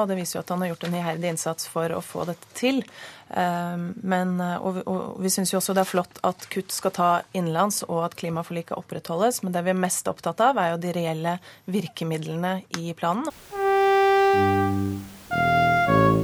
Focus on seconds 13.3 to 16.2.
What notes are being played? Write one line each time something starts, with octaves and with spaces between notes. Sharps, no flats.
G4
G2
E1 F5
A1 C#5